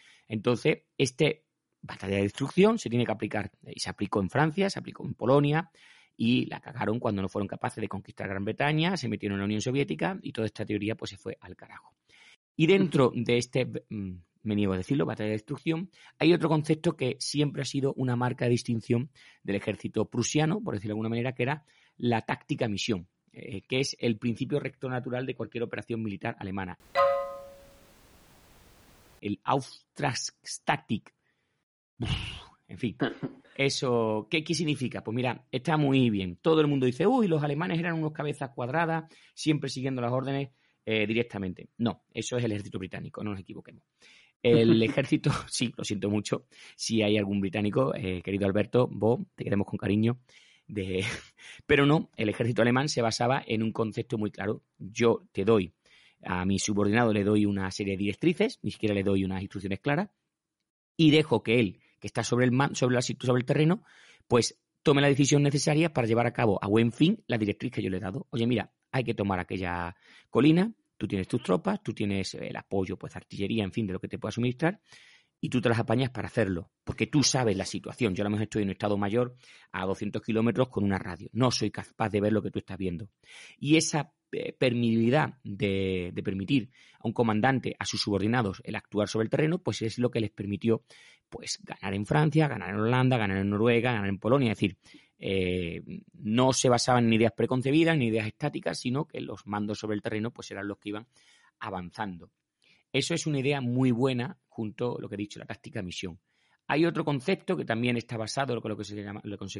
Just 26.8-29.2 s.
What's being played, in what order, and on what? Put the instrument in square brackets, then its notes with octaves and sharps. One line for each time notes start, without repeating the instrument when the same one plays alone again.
[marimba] C#5 F5 C6 D#6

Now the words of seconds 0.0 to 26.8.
Entonces, este batalla de destrucción se tiene que aplicar, y se aplicó en Francia, se aplicó en Polonia, y la cagaron cuando no fueron capaces de conquistar Gran Bretaña, se metieron en la Unión Soviética, y toda esta teoría pues se fue al carajo. Y dentro de este, mm, me niego a decirlo, batalla de destrucción, hay otro concepto que siempre ha sido una marca de distinción del ejército prusiano, por decirlo de alguna manera, que era la táctica misión, eh, que es el principio recto natural de cualquier operación militar alemana,